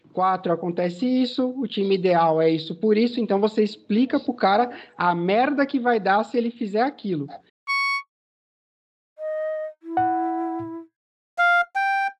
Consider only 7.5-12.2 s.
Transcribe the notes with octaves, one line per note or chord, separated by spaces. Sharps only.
C#6
D#5
E4
F#5
F5
G5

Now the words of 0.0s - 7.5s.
quatro acontece isso, o time ideal é isso por isso, então você explica pro cara a merda que vai dar se ele fizer aquilo.